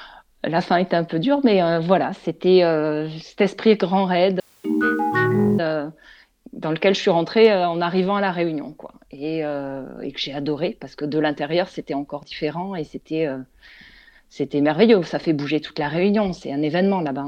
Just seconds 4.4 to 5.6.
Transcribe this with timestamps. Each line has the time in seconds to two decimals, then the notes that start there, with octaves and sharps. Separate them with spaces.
4.64 A3 A#3 D#4 G4
4.81 A#4 D#6 F#6
4.99 G#5
5.12 A#2 D#3 F#4 C#6 F#6 A#6
5.32 G#3 G#4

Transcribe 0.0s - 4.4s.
la fin était un peu dure, mais euh, voilà, c'était euh, cet esprit grand raid